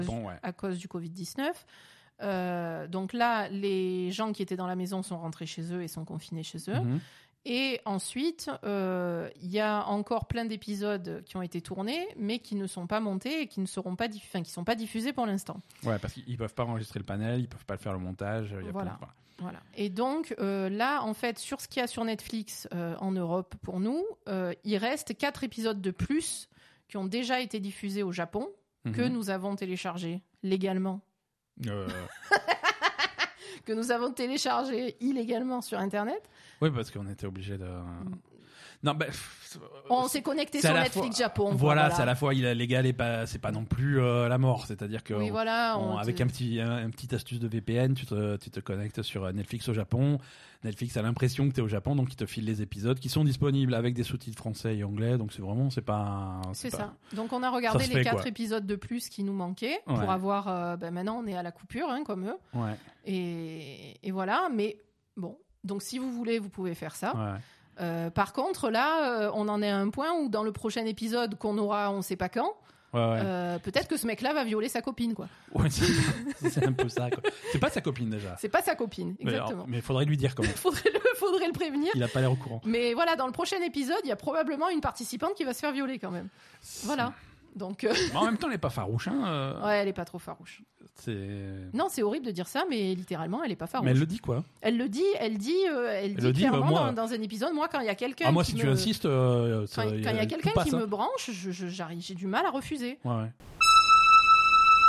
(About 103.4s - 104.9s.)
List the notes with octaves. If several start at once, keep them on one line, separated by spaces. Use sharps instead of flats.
E6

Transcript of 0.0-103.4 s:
Japon, ouais. à cause du Covid-19. Euh, donc là, les gens qui étaient dans la maison sont rentrés chez eux et sont confinés chez eux. Mhm. Et ensuite, euh, il y a encore plein d'épisodes qui ont été tournés, mais qui ne sont pas montés et qui ne seront pas, diff- enfin, qui sont pas diffusés pour l'instant. Ouais, parce qu'ils peuvent pas enregistrer le panel, ils peuvent pas faire le montage. il y a Voilà. plein de- Voilà. Et donc euh, là, en fait, sur ce qu'il y a sur Netflix euh, en Europe pour nous, il reste quatre épisodes de plus qui ont déjà été diffusés au Japon, que Mhm. nous avons téléchargés légalement, Euh, que nous avons téléchargés illégalement sur Internet. Oui, parce qu'on était obligé de. Non, ben. pff, On s'est connecté sur Netflix fois- Japon. Voilà, c'est à la fois il est légal et pas, c'est pas non plus euh, la mort. C'est-à-dire que Oui, on- voilà. on- on avec un petit, un, un petit astuce de VPN, tu te, tu te connectes sur euh, Netflix au Japon. Netflix a l'impression que tu es au Japon, donc il te file les épisodes qui sont disponibles avec des sous-titres français et anglais. Donc c'est vraiment, c'est pas. C'est pas- ça. Donc on a regardé les fait, quatre quoi. épisodes de plus qui nous manquaient Ouais. pour avoir. euh, ben maintenant, on est à la coupure, hein, comme eux. Ouais, Et, et voilà. Mais bon. Donc si vous voulez, vous pouvez faire ça. ouais. Euh, par contre, là, euh, on en est à un point où dans le prochain épisode qu'on aura, on sait pas quand, Ouais, ouais. euh, peut-être que ce mec-là va violer sa copine, quoi. Ouais, c'est un peu ça. quoi. C'est pas sa copine déjà. C'est pas sa copine, exactement. Mais il faudrait lui dire quand même. Faudrait le, faudrait le prévenir. Il a pas l'air au courant. Mais voilà, dans le prochain épisode, il y a probablement une participante qui va se faire violer quand même. Voilà. Donc, euh, en même temps, elle est pas farouche. Hein, euh, ouais, elle est pas trop farouche. Non, c'est horrible de dire ça, mais littéralement, elle est pas farouche. Mais elle le dit quoi Elle le dit, elle dit, euh, elle dit le dit, clairement moi- dans, dans un épisode. Moi, quand il y a quelqu'un Ah moi, qui si me... tu insistes, quand il y a quelqu'un qui hein. me branche, je- j'arrive, j'ai du mal à refuser. Ouais, ouais.